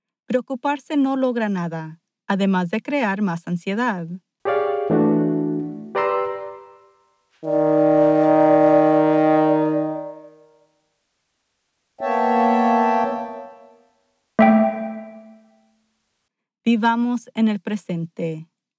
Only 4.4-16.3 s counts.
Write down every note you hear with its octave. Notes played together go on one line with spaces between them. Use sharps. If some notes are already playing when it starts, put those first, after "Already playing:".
G4 G#4 C#5 D5 F5
E3 A3 D4 F#4
G4 B4 D5 A#5 C6 E6
D#3 D5
A#3 B3 C#5 E5 G5 A5
A3 E5 G5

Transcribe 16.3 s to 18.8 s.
Vivamos en el presente